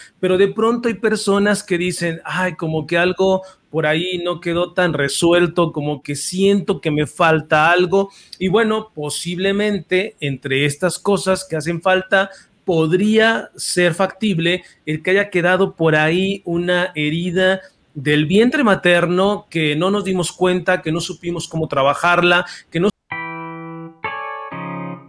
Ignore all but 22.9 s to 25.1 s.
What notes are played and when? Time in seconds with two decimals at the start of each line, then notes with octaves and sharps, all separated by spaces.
23.12 E3 G5 B5
24.04 A4 C#5 D5 G#5
24.52 C#3 F3 C#4 D#4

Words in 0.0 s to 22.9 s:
pero de pronto hay personas que dicen, ay, como que algo por ahí no quedó tan resuelto, como que siento que me falta algo. Y bueno, posiblemente entre estas cosas que hacen falta, podría ser factible el que haya quedado por ahí una herida del vientre materno que no nos dimos cuenta, que no supimos cómo trabajarla, que no